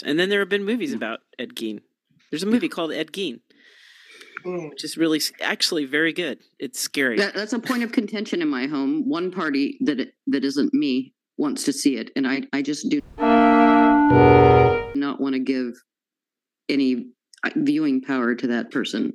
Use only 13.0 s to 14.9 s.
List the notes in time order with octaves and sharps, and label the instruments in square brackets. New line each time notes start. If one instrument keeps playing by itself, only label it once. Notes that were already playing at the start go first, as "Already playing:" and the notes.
[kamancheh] A#3 E5 [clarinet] D4
[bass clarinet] E2 [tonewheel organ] G2 B2 [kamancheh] A#4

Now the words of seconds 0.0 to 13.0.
And then there have been movies Yeah. about Ed Gein. There's a movie called Ed Gein, Mm. which is really actually very good. It's scary. That, that's a point of contention in my home. One party that that isn't me wants to see it, and I I just do